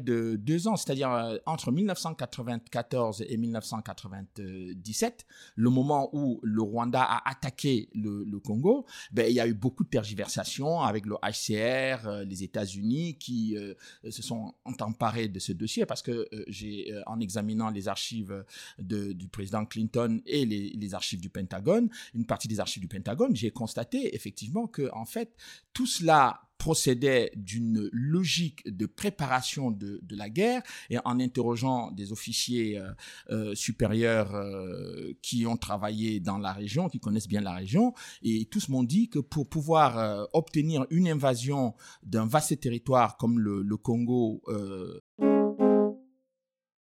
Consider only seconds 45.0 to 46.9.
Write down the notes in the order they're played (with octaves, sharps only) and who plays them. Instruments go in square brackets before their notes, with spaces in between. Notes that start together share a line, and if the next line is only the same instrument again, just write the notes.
[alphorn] G#3 [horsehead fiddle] C#4
[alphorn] G#3 [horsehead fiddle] C4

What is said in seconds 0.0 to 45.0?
de deux ans, c'est-à-dire entre 1994 et 1997, le moment où le Rwanda a attaqué le, le Congo, ben, il y a eu beaucoup de tergiversations avec le HCR, les États-Unis qui euh, se sont emparés de ce dossier parce que euh, j'ai, euh, en examinant les archives du président Clinton et les, archives du Pentagone, une partie des archives du Pentagone, j'ai constaté effectivement que en fait tout cela procédait d'une logique de préparation de, de, la guerre et en interrogeant des officiers euh, euh supérieurs euh, qui ont travaillé dans la région, qui connaissent bien la région, et tous m'ont dit que pour pouvoir euh, obtenir une invasion d'un vaste territoire comme le, le Congo,